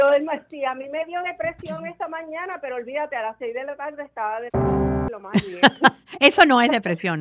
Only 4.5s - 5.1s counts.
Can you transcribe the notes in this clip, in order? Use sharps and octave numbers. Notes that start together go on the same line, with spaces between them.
D2 C3 G3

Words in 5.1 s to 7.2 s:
lo más bien. Eso no es depresión,